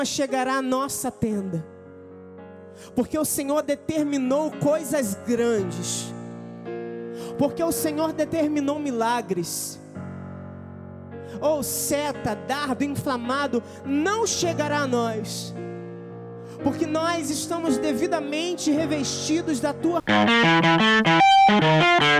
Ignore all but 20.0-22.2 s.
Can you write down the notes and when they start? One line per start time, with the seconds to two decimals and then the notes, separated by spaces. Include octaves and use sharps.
20.09 G#2
20.28 A#3
20.43 E3
20.63 E3
20.80 A3
21.06 E3
21.20 G5
21.49 G#3
21.62 D#3
21.80 F4
22.01 D3